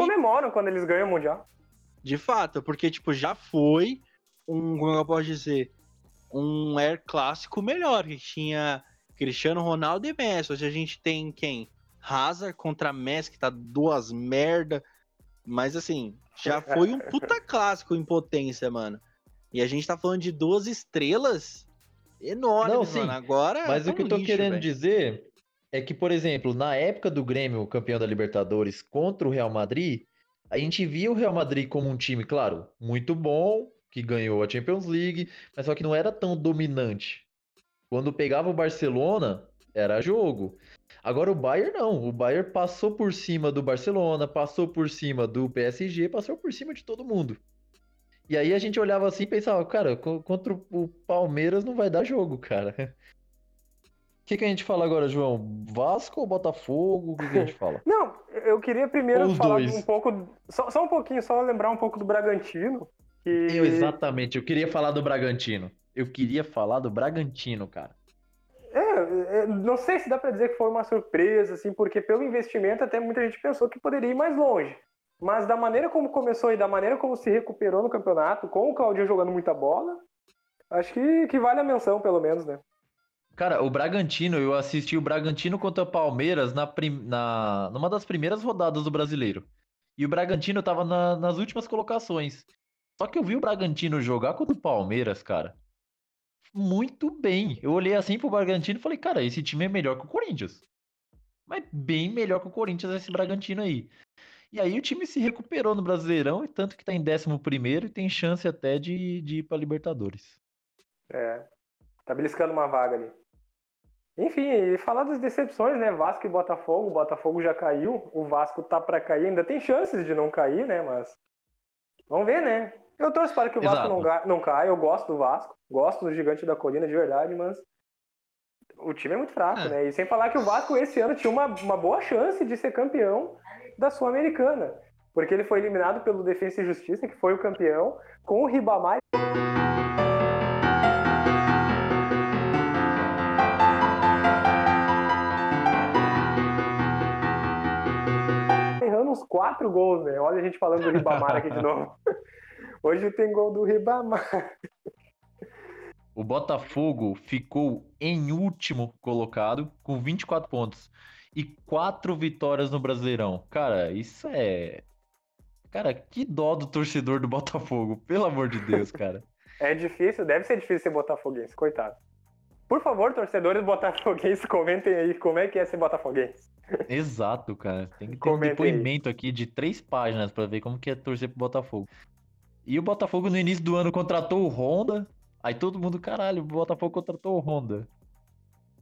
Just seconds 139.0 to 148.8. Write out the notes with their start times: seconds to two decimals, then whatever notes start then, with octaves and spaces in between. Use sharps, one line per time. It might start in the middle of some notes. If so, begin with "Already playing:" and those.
139.13 B2 B4
139.34 B2
139.56 E2
139.77 B2
139.98 E1 D5
140.20 E1
140.41 E1
140.62 E2
140.83 E1 F5
141.05 E2
141.26 B2
141.47 E2
141.69 E1
141.90 B2
142.11 B2
142.32 E1
142.53 D3
142.74 F2
142.96 G1
143.18 F2
143.38 G1 G5
143.59 F2 A5
143.81 G1 B5
144.02 F2 A5
144.24 G1 F5
144.45 F2 G5
144.66 F2 G5
144.88 F2 B5
145.09 F2 B5
145.31 F2
145.37 A5
145.51 D3
145.66 G5
145.73 G1
145.94 B2 B5
146.15 E2
146.37 B2
146.58 B2
146.79 E2
147.01 B2
147.22 E2
147.43 E2
147.64 E2
147.86 B2
148.07 B2
148.28 B2
148.49 B2 G5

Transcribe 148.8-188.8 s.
errando uns quatro gols, né? Olha a gente falando do Ribamar aqui de novo. Hoje tem gol do Ribamar. O Botafogo ficou em último colocado, com 24 pontos e quatro vitórias no Brasileirão. Cara, isso é. Cara, que dó do torcedor do Botafogo, pelo amor de Deus, cara. é difícil, deve ser difícil ser botafoguense, coitado. Por favor, torcedores botafoguenses, comentem aí como é que é ser botafoguense. Exato, cara. Tem que ter um depoimento aí. aqui de três páginas para ver como que é torcer pro Botafogo. E o Botafogo no início do ano contratou o Honda. Aí todo mundo, caralho, o Botafogo contratou o Honda.